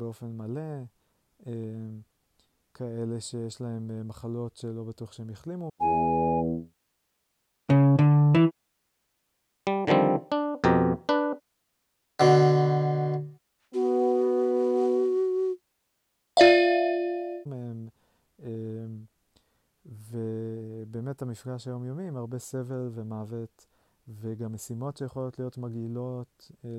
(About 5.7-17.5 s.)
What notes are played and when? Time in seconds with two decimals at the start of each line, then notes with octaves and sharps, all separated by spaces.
5.80 E2 G#5
7.70 C#3
7.99 D3
8.35 E3
9.67 G3
9.87 D3 D#3 F3 G3 C4
10.32 D4
10.64 F2 B2 G4 A#5
11.09 D4 B4
12.20 B2 D3
13.74 B3 F#4
16.37 F4 D5 E5 F5